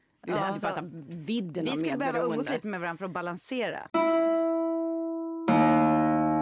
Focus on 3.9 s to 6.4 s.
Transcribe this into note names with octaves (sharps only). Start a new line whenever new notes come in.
E4
D#2